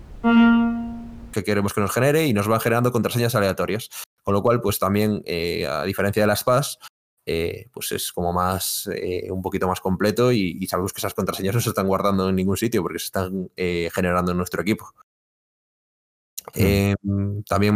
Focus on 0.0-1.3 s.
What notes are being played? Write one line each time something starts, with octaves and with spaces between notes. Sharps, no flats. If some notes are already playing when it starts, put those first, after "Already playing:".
A#3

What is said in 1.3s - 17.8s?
que queremos que nos genere y nos van generando contraseñas aleatorias. Con lo cual, pues también, eh, a diferencia de las PAS, pues es como más, un poquito más completo y, sabemos que esas contraseñas no se están guardando en ningún sitio porque se están generando en nuestro equipo. también